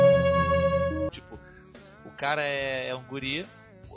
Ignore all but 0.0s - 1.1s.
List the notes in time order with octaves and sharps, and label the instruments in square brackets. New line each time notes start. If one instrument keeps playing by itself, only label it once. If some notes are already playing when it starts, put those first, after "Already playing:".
Already playing: [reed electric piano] C3 F3 [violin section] C#5
[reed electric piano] E2
E2
E2
D#4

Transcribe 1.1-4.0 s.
Tipo, o cara é, é um guri,